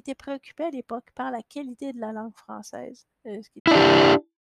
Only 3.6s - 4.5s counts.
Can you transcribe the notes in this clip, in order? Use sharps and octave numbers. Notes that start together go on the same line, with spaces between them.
D4 E4 G4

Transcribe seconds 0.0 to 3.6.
étaient préoccupés à l'époque par la qualité de la langue française. Euh, ce qui